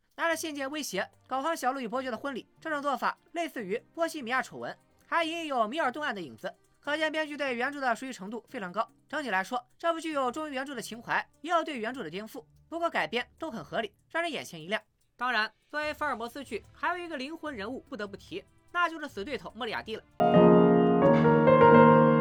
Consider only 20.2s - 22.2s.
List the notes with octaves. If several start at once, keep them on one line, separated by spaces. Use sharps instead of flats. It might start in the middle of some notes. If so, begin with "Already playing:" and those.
Already playing: C#3 F3 A#3 D#5 F5 F#5
C#3 F3 A#3 D#5
D#3 A#3 C#5
A#4
C5
A#4
D#3 A#3 C5